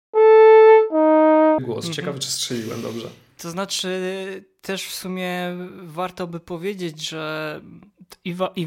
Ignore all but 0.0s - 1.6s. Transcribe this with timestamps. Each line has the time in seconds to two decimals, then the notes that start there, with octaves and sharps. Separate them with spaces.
0.16 A4
0.93 D#4